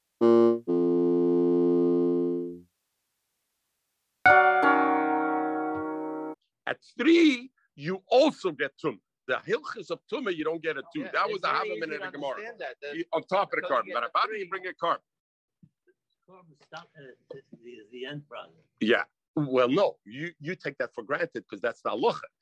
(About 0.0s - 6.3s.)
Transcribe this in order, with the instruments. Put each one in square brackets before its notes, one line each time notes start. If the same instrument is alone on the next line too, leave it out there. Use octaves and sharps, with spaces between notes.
[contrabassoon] A#2
F2
[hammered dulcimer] F#3 D5 F5 [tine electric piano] F#5
[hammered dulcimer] D#3 C#4